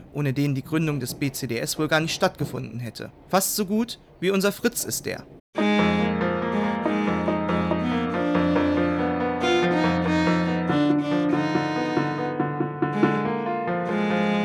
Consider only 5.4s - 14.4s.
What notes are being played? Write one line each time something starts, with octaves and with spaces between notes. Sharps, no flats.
G#3 D#4
F2
A#3
F3
A#3
G#3
A#3
G#3 D#4
F2
D#4
F2 G#3
D#4
B3
A#3
F3 D4
F2
F2
F3
B3
B3
B3 F4
F3
D#4
F2
F2 D#4
F2
B3
D3 D4
D3
D4
F3
D3 D#4
D3
B3
D3
B3
D3
D3
D3
G#3
D3
A#3
F4
F3
F3 G#3
F3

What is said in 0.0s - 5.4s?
ohne den die Gründung des BCDS wohl gar nicht stattgefunden hätte. Fast so gut wie unser Fritz ist der.